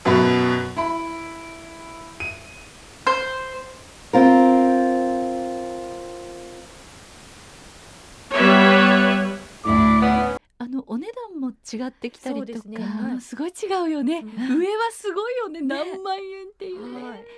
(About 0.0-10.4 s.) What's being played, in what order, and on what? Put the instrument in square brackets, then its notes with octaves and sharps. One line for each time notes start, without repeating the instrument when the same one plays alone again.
[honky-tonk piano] F#2 B2 F#4 B5
E4 B5
D#7
[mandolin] C5
[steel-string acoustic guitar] C4 F4 A#4
[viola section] G3 B3 B4 C#5 E5
[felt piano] D2 A2 [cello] D4 E4 [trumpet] D6
[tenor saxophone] B3 [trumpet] C#4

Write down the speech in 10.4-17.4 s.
あのお値段も違ってきたりとか、すね。はい。すごい違うよね、うん。上はすごいよね。何万円っていうね、はい。